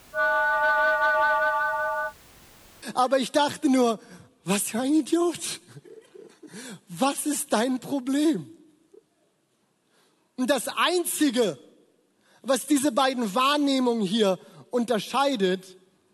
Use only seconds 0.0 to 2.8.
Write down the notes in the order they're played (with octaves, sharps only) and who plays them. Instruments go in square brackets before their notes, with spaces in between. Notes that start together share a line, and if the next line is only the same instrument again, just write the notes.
[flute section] D#5 A5 D6 F#6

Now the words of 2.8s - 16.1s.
Aber ich dachte nur, was für ein Idiot. Was ist dein Problem? Und das Einzige, was diese beiden Wahrnehmungen hier unterscheidet,